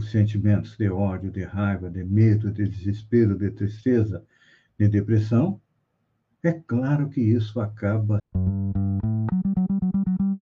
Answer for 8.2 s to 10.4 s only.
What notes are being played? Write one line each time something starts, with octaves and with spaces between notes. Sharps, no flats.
F#2
G2
G2
A2
F#3
G3
F#3
G3
F#3
G3
F#3
G3